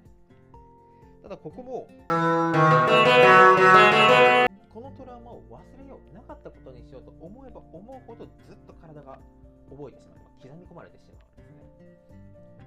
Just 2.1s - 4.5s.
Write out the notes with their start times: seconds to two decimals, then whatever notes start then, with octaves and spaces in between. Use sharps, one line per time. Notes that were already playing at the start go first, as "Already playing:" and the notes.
Already playing: E3
2.54 D#3
2.71 B2
2.87 A3
3.05 B3
3.23 F#3
3.57 F#3
3.74 G#3
3.92 A3
4.08 B3